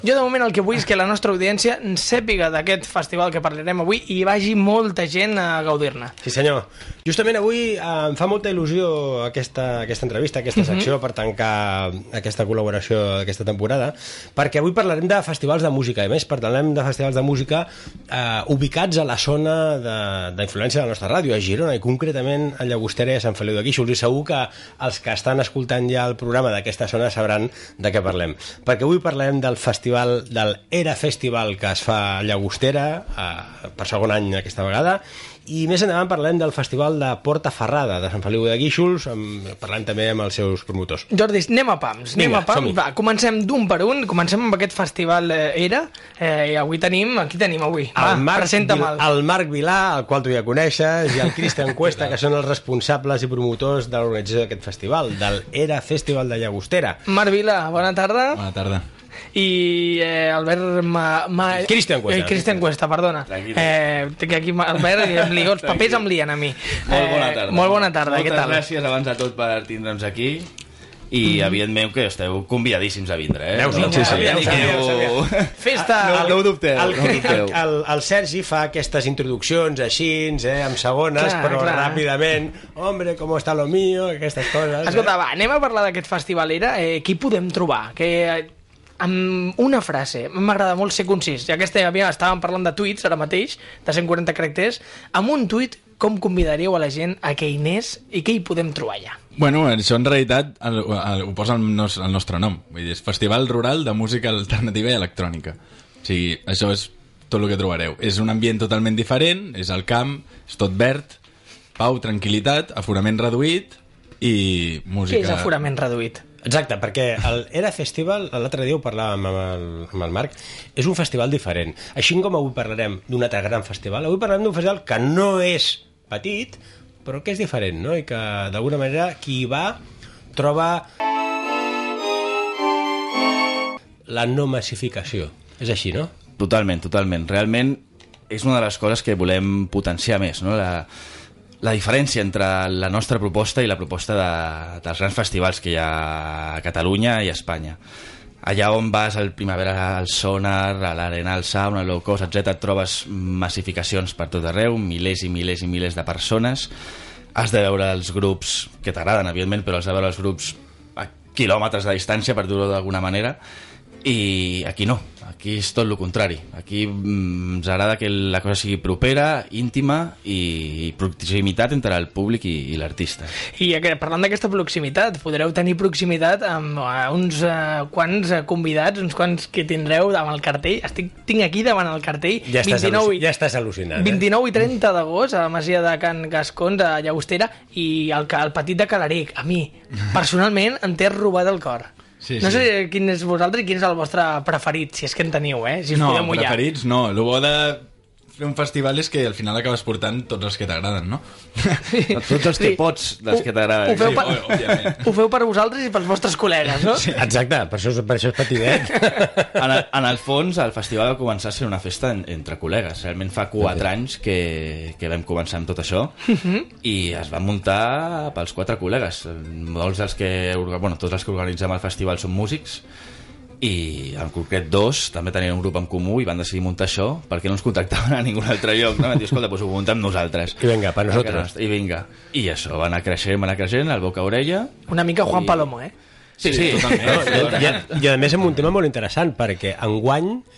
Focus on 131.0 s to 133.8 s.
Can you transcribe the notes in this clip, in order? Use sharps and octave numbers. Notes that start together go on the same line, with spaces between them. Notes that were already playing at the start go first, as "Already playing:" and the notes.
Already playing: A3 C#4 E4 A4
E6
B3 D4 F4 A4
C4 D#4 G#4 D#6
E6
D4 G4 C6
C6
A3 C4 D#4 C#6